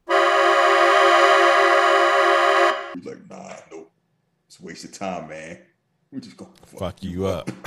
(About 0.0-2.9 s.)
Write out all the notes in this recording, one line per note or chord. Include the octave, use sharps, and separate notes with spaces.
F4 G4 C#5 D#5 B5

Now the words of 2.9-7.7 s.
He's like, nah, nope. It's a waste of time, man. We just gonna Fuck you up.